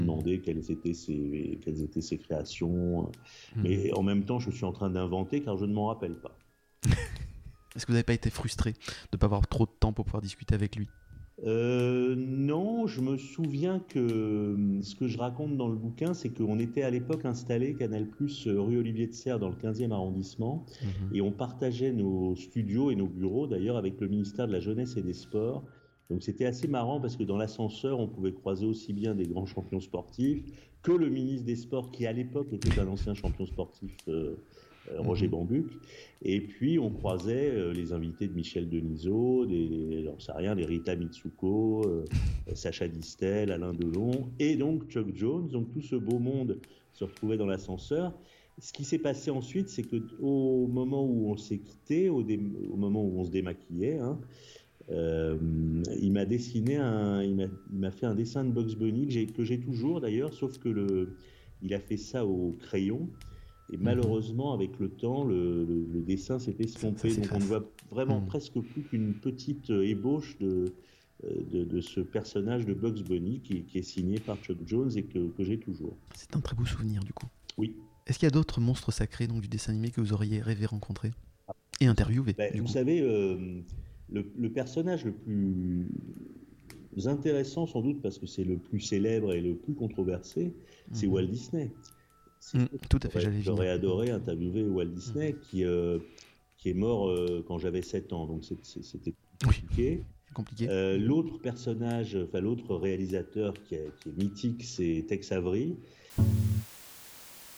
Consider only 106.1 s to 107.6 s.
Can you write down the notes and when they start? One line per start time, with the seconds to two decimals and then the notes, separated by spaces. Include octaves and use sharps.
106.18 F#2 A2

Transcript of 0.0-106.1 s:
demander quelles étaient ses, quelles étaient ses créations. Hmm. Mais en même temps, je suis en train d'inventer car je ne m'en rappelle pas. Est-ce que vous n'avez pas été frustré de ne pas avoir trop de temps pour pouvoir discuter avec lui? Euh, non, je me souviens que ce que je raconte dans le bouquin, c'est qu'on était à l'époque installé Canal Plus euh, rue Olivier de Serre dans le 15e arrondissement mhm. et on partageait nos studios et nos bureaux d'ailleurs avec le ministère de la Jeunesse et des Sports donc c'était assez marrant parce que dans l'ascenseur, on pouvait croiser aussi bien des grands champions sportifs que le ministre des Sports, qui à l'époque était un ancien champion sportif, euh, euh, Roger mhm. Bambuc. Et puis on croisait euh, les invités de Michel Denisot, des, j'en sais rien, des Rita Mitsuko, Sacha Distel, Alain Delon, et donc Chuck Jones. Donc tout ce beau monde se retrouvait dans l'ascenseur. Ce qui s'est passé ensuite, c'est que au moment où on s'est quitté, au, au, moment où on se démaquillait, hein, euh, il m'a dessiné un, il m'a fait un dessin de Bugs Bunny que j'ai toujours d'ailleurs, sauf que le, il a fait ça au crayon. Et mhm. malheureusement, avec le temps, le, dessin s'est estompé. Donc on ne voit vraiment mhm. presque plus qu'une petite ébauche de, de, de, ce personnage de Bugs Bunny qui, qui est signé par Chuck Jones et que, que j'ai toujours. C'est un très beau souvenir du coup. Oui. Est-ce qu'il y a d'autres monstres sacrés donc, du dessin animé que vous auriez rêvé rencontrer et interviewer ben, Vous savez, euh, le, personnage le plus intéressant, sans doute parce que c'est le plus célèbre et le plus controversé, c'est mhm. Walt Disney. Mm, tout à fait, j'aurais adoré interviewer Walt Disney mhm. qui, euh, qui est mort euh, quand j'avais 7 ans, donc c'était compliqué. compliqué. Euh, l'autre personnage, enfin l'autre réalisateur qui, est mythique, c'est Tex Avery.